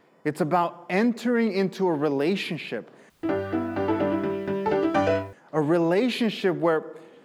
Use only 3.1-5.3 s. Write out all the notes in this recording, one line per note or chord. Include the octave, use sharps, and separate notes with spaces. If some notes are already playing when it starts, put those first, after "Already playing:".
E4
G2 D4 G4
B3 E4
G2 D4 G4
E4 A4
G3 D4 G4
E4
G3
G3
A4
G3 D4 G4
E4
G2 D5 G5
B4 E5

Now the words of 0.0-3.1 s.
It's about entering into a relationship